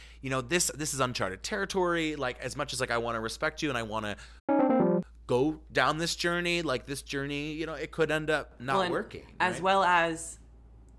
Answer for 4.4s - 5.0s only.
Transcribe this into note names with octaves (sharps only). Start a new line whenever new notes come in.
C#4 D#4
C4 D4
A#3 C4
F3 G3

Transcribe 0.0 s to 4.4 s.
you know, this this is uncharted territory. Like as much as like I want to respect you and I want to